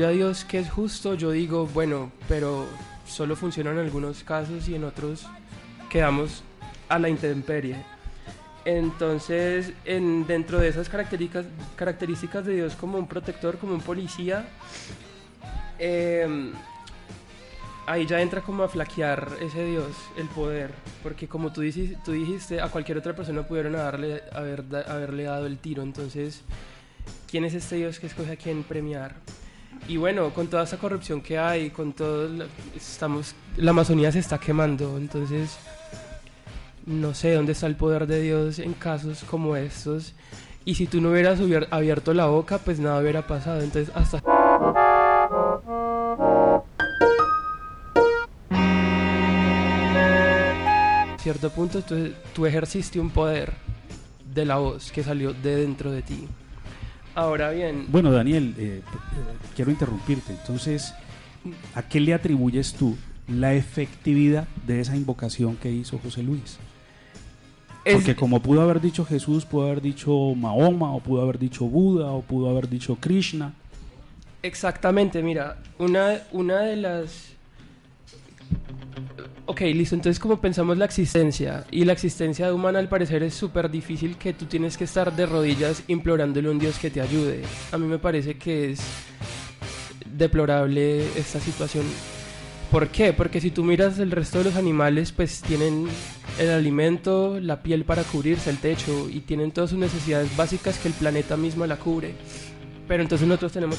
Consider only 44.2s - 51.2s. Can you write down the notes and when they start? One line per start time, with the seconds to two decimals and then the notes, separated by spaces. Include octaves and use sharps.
44.27 C#4 D4 E4 F4 B4 C#5
44.58 C3 E3 G#3 A#3 D#4
44.75 F#4 G#4 D5 F5 G#5 A5
45.30 F3 F#3 G#3 G#4
45.65 A#3
46.18 A#2 F#3 C#4 D#4
46.80 G6
47.01 A#4
47.19 D#6
47.96 A#4
48.51 F2 F#3 D#4 G4
49.94 C#5
50.66 G#5